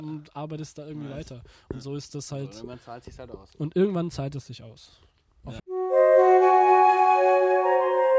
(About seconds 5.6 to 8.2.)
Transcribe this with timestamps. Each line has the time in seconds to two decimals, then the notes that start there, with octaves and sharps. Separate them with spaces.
5.67 F#4
5.91 C5 D#5
6.16 F#4
6.40 F#4 G#5
6.65 F#4
6.90 F#4
7.15 C#5
7.39 F#4
7.63 C5 A#5
7.79 C6
7.88 C5
7.96 A#5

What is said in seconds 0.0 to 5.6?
und arbeitest da irgendwie weiter. Und so ist das halt. Irgendwann zahlt sich halt aus. Und irgendwann zahlt es sich aus. Auf Ja.